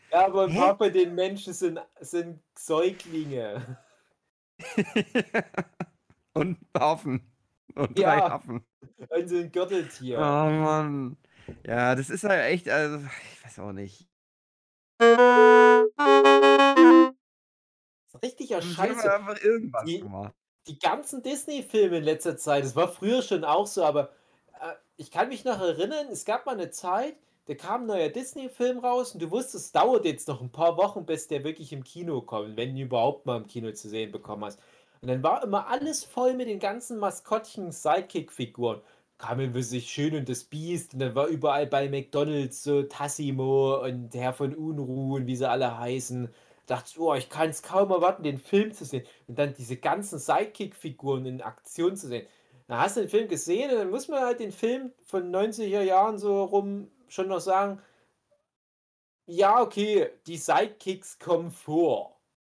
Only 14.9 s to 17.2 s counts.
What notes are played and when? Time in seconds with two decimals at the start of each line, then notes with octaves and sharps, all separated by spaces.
15.01 A#3 A#4
15.17 B3 B4
15.36 A4
15.99 D4
16.06 C#4 G#4
16.24 C#4
16.42 C#4
16.58 C#4
16.76 C4 E4
16.83 B3
16.90 C4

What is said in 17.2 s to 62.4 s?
Das ist richtiger Scheiße. einfach irgendwas die, gemacht. die ganzen Disney-Filme in letzter Zeit, das war früher schon auch so, aber äh, ich kann mich noch erinnern, es gab mal eine Zeit, da kam ein neuer Disney-Film raus und du wusstest, es dauert jetzt noch ein paar Wochen, bis der wirklich im Kino kommt, wenn du ihn überhaupt mal im Kino zu sehen bekommen hast. Und dann war immer alles voll mit den ganzen Maskottchen, Sidekick-Figuren kam irgendwie sich Schön und das Biest und dann war überall bei McDonalds so Tassimo und Herr von Unruh und wie sie alle heißen. Dachte, oh, ich kann es kaum erwarten, den Film zu sehen und dann diese ganzen Sidekick-Figuren in Aktion zu sehen. Da hast du den Film gesehen und dann muss man halt den Film von 90er Jahren so rum schon noch sagen, ja, okay, die Sidekicks kommen vor.